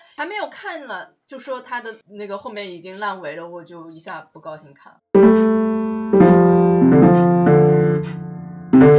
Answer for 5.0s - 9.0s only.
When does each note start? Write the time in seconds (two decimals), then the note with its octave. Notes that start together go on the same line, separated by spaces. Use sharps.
5.15 G3
5.23 A3
6.13 G3
6.20 F3
6.28 G3
6.81 C3
6.92 D3
7.02 F3
7.46 D3
8.73 C3
8.81 D3